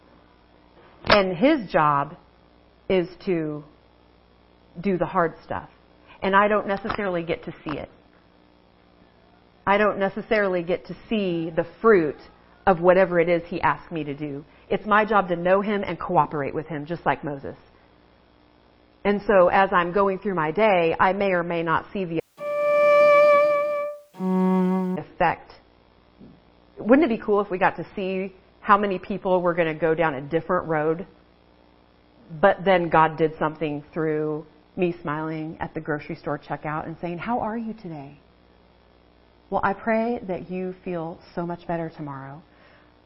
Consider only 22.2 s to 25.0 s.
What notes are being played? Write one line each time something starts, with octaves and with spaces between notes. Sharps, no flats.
D5
F#3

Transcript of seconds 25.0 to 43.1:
effect. Wouldn't it be cool if we got to see how many people were going to go down a different road, but then God did something through me smiling at the grocery store checkout and saying, How are you today? Well, I pray that you feel so much better tomorrow.